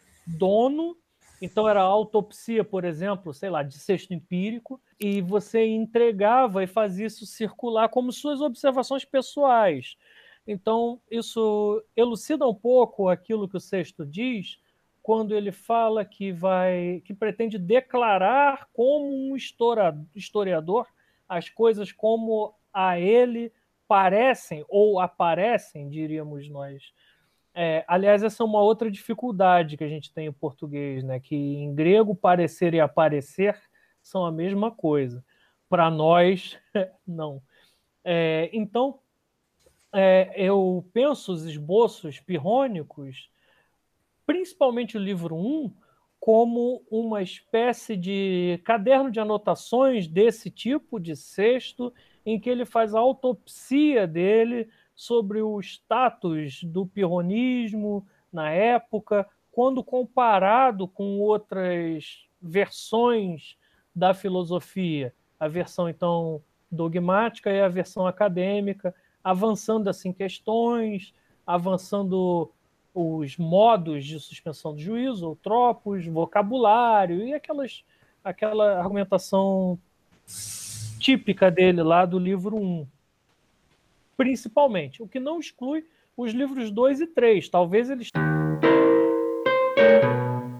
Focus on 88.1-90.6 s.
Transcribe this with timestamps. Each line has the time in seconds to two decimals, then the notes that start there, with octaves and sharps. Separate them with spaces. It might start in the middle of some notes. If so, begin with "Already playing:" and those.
88.15 D#2
88.63 E4 A#4 C5
89.46 C5
89.77 A3 A#4 C#5
90.02 B2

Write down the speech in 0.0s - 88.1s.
dono, Então era autopsia, por exemplo, sei lá, de sexto empírico, e você entregava e fazia isso circular como suas observações pessoais. Então, isso elucida um pouco aquilo que o sexto diz quando ele fala que vai que pretende declarar como um historiador as coisas como a ele parecem ou aparecem, diríamos nós. É, aliás, essa é uma outra dificuldade que a gente tem em português, né? Que em grego parecer e aparecer são a mesma coisa. Para nós, não. É, então, é, eu penso os esboços pirrônicos, principalmente o livro 1, como uma espécie de caderno de anotações desse tipo de sexto, em que ele faz a autopsia dele sobre o status do pirronismo na época, quando comparado com outras versões da filosofia, a versão então dogmática e a versão acadêmica, avançando assim questões, avançando os modos de suspensão do juízo, ou tropos, vocabulário e aquelas, aquela argumentação típica dele lá do livro 1. Principalmente, o que não exclui os livros 2 e 3. Talvez eles